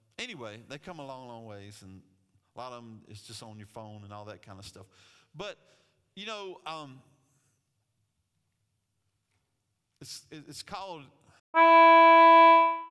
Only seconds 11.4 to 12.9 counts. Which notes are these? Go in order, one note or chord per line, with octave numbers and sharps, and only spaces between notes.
E4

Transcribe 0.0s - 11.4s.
anyway, they come a long, long ways, and a lot of them is just on your phone and all that kind of stuff. But you know, um, it's it's called